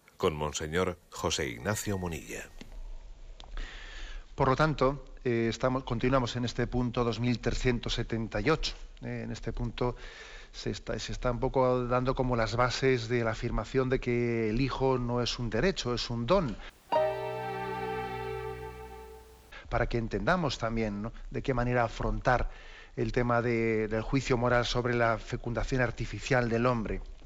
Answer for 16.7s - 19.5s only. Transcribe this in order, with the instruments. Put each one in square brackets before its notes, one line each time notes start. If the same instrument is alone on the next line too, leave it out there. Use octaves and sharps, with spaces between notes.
[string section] B1 G4 A4 [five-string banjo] D#5 A#5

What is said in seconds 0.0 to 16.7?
con Monseñor José Ignacio Munilla. Por lo tanto, eh, estamos, continuamos en este punto 2378. Eh, en este punto se está, se está un poco dando como las bases de la afirmación de que el hijo no es un derecho, es un don,